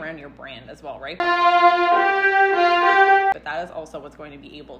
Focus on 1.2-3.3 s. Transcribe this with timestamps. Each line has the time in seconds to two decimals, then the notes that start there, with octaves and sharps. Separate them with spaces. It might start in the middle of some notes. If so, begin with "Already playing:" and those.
Already playing: F4
1.95 G4
2.54 F4
2.84 G4